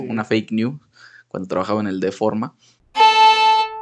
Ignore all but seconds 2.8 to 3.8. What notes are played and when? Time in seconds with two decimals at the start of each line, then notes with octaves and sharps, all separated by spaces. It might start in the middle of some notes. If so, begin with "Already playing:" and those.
2.96 A4 A5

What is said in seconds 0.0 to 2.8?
Una fake news, cuando trabajaba en el de forma,